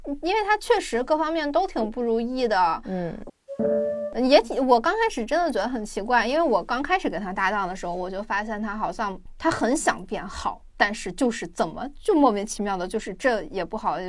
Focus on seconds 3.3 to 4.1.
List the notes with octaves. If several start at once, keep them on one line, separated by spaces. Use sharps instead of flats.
C#5
A3 D5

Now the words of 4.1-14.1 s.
也挺。我刚开始真的觉得很奇怪，因为我刚开始跟他搭档的时候，我就发现他好像他很想变好，但是就是怎么就莫名其妙的，就是这也不好，